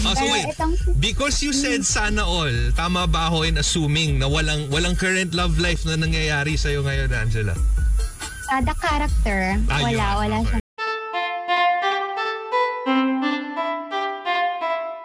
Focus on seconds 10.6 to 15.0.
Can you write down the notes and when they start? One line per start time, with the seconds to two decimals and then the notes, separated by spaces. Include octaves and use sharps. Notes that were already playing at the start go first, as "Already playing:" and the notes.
10.79 A4
11.13 F4
11.48 F4
11.82 G4
12.17 A4
12.52 B4
12.86 C4
13.22 D4
13.56 E4
13.91 G4
14.25 F4
14.61 E4